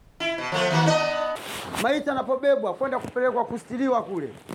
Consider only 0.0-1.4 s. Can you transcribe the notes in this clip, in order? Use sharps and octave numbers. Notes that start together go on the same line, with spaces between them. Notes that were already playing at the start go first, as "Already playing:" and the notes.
E4
B2
F3 A3 B3
D#3 A#3 F#4
B3 D4 D#5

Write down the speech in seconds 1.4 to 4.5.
Maiti anapobebwa kwenda kupelekwa kustiliwa kule.